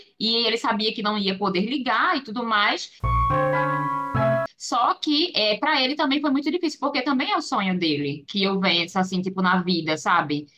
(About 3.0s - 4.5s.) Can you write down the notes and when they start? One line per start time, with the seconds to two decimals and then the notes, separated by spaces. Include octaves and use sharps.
3.04 A#1 C#6
3.30 D3 C4 C#5
3.53 C#4 B5
4.15 C3 A3 E5 G#5 E6